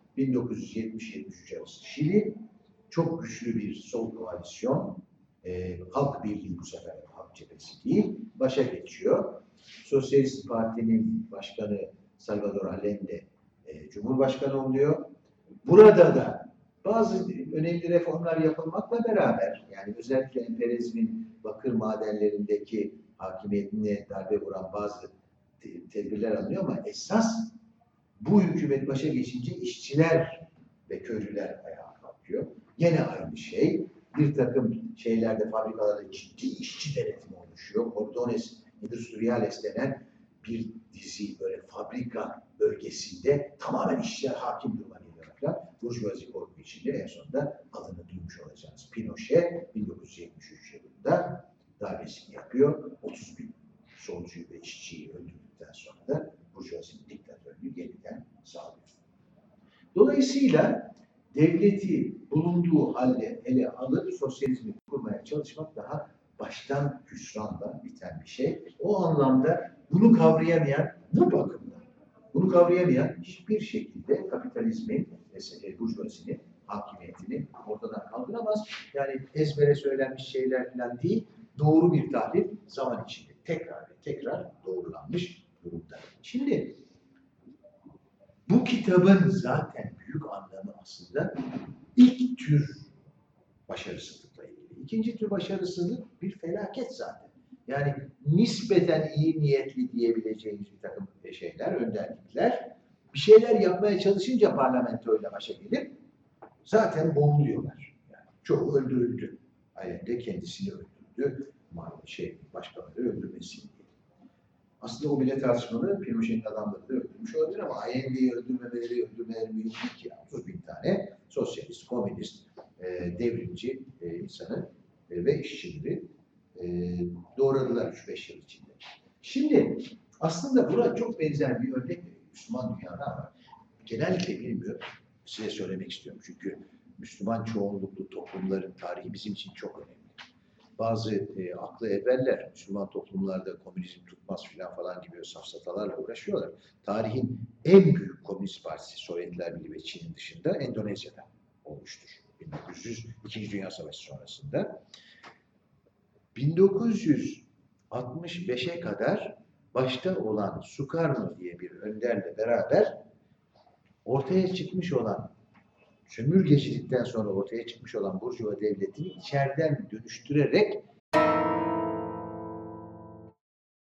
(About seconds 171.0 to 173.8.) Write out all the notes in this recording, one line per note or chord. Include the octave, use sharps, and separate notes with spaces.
F2 A2 E3 A#3 D#4 E4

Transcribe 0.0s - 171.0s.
1970-73 arası Şili çok güçlü bir sol koalisyon e, halk birliği bu sefer halk cephesi değil başa geçiyor. Sosyalist Parti'nin başkanı Salvador Allende e, Cumhurbaşkanı oluyor. Burada da bazı önemli reformlar yapılmakla beraber yani özellikle emperyalizmin bakır madenlerindeki hakimiyetine darbe vuran bazı te- tedbirler alınıyor ama esas bu hükümet başa geçince işçiler ve köylüler ayağa kalkıyor. Gene aynı şey. Bir takım şeylerde, fabrikalarda ciddi işçi denetimi oluşuyor. Cordones Industriales denen bir dizi böyle fabrika bölgesinde tamamen işçiler hakim duruma geliyorlar. Burjuvazi korku içinde en sonunda adını duymuş olacağınız Pinochet 1973 yılında darbesini yapıyor. 30 bin solcuyu ve işçiyi öldürdükten sonra da Burjuvazi'nin diktatörlüğü yeniden sağlıyor. Dolayısıyla devleti bulunduğu halde ele alıp sosyalizmi kurmaya çalışmak daha baştan hüsranla biten bir şey. O anlamda bunu kavrayamayan bu bakımdan, bunu kavrayamayan hiçbir şekilde kapitalizmin e, burjuvazinin hakimiyetini ortadan kaldıramaz. Yani ezbere söylenmiş şeyler falan değil, doğru bir tahlil zaman içinde tekrar ve tekrar doğrulanmış durumda. Şimdi bu kitabın zaten büyük anlamı aslında ilk tür başarısızlıkla ilgili. İkinci tür başarısızlık bir felaket zaten. Yani nispeten iyi niyetli diyebileceğimiz bir takım şeyler, önderlikler bir şeyler yapmaya çalışınca parlamentoyla başa gelip zaten boğuluyorlar. Yani çoğu öldürüldü. Allende kendisini öldürdü. Şey, başkaları öldürmesin diye. Aslında o bile tartışmalı. Pinochet'in adamları da öldürmüş olabilir ama Allende'yi öldürmemeleri, öldürmeleri değil ki. 30 bin tane sosyalist, komünist, e, devrimci e, insanı e, ve işçileri e, doğradılar 3-5 yıl içinde. Şimdi aslında buna çok benzer bir örnek Müslüman dünyada var. Genellikle bilmiyor. Size söylemek istiyorum. Çünkü Müslüman çoğunluklu toplumların tarihi bizim için çok önemli. Bazı e, aklı evveller Müslüman toplumlarda komünizm tutmaz filan falan gibi safsatalarla uğraşıyorlar. Tarihin en büyük komünist partisi Sovyetler Birliği ve Çin'in dışında Endonezya'da olmuştur. 1900 İkinci Dünya Savaşı sonrasında. 1965'e kadar başta olan Sukarno diye bir önderle beraber ortaya çıkmış olan sömürgecilikten sonra ortaya çıkmış olan Burjuva devletini içeriden dönüştürerek